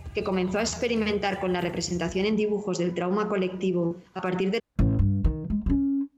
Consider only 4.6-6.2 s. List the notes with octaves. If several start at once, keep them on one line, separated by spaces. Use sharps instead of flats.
A1
G2
D#3
G#3
A#3 C#4